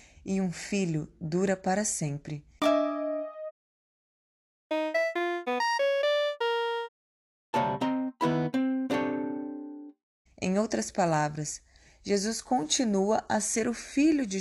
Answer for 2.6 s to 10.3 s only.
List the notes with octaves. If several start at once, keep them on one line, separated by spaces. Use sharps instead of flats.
D4 D#5 E5 G#5 D6
D#4
E5
F4
B3
A#5
C#5
D5
A#4
D2 C3 G3 A#3 C#5 A5
C4 D#5 A#5 C6
D#3 B3 E4 B5
C4
C4 D4 G4 A4 C#5